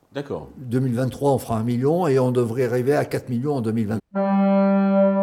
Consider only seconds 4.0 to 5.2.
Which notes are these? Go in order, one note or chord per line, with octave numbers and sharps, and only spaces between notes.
G3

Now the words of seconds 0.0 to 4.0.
D'accord. 2023, on fera un million et on devrait arriver à 4 millions en 2025.